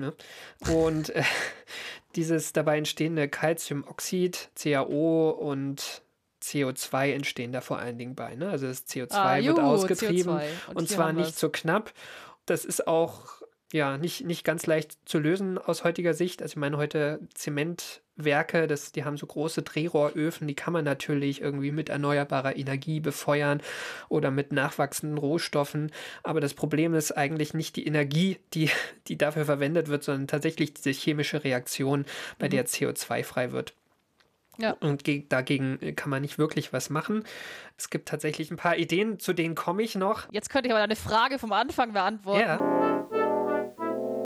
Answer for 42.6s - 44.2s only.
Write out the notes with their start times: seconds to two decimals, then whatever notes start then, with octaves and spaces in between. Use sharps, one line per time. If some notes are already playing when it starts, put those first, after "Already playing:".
Already playing: C3 F3 G#3 D4
42.79 A4
43.12 B2 G#3 D4 A4
43.45 D4
43.78 B2 A3 C4 E4